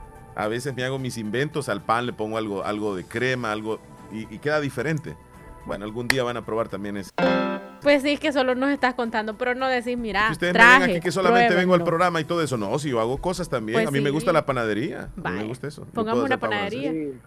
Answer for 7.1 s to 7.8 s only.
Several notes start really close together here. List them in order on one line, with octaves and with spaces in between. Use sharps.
F3 C4 G3